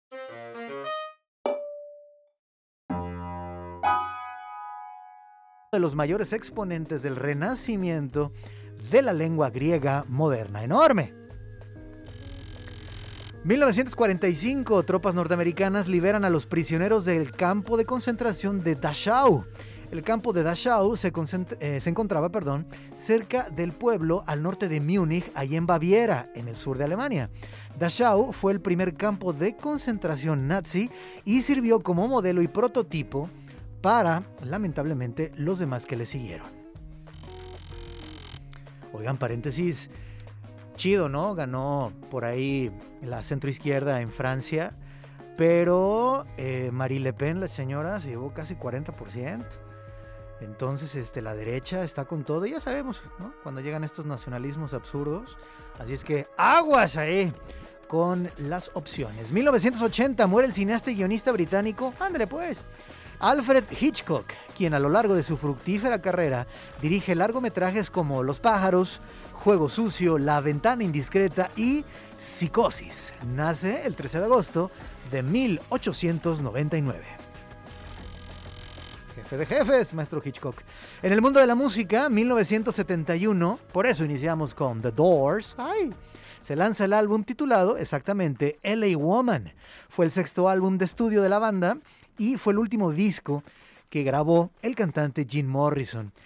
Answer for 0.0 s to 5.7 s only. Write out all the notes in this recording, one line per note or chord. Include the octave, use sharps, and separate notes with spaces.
C4
A#2
A#3
C#3
D#5
D5
F2
F#5 G#5 B5 D#6 F#6